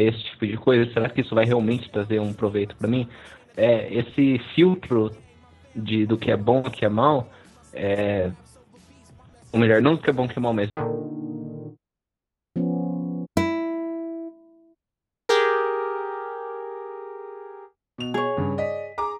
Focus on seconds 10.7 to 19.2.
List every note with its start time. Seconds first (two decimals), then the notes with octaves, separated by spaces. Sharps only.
10.77 A#2 D3 D#3
12.56 F3 B3 C#4
13.37 E4
15.29 G4 G#4 A#4
17.98 B2 F7
18.14 G#4 C#5
18.37 G2 C#3
18.58 D5 D#5 B6
18.98 G#4 A#5 D6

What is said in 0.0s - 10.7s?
esse tipo de coisa, será que isso vai realmente trazer um proveito para mim? É, esse filtro de, do que é bom e do que é mal, é, ou melhor, não do que é bom do que é mal, mas